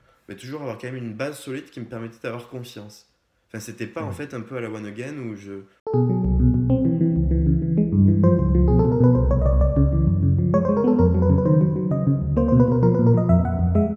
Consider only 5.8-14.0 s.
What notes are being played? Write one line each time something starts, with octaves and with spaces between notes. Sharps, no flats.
A4
B2 G#4
F#3
C2
B2
B2
C4
E3
E3
C#2
E3
C#3
E3
G#3
G2
E3
F3 C5
C#2
F3
B2 G#4
A4
B2
A#4
B2 B4
C2 C5
C2 C#5
D#5
C2 D5
C#2 D5
C#3
E3
F#2
C#3
F3
G#3 C#5
C5
G#3
A#4
B3 A4
F2 A#4
F#3
B4
C#3
B4
D#3 C5
F#3
F#3
C#3 D#5
C#3
D2
A#3 C5
C5
B2
B4
B2 A#4
F3 A#4
B4
A#2
A#4
F3 D#5
F2 E5
F2 F#5
F2
G#3 E5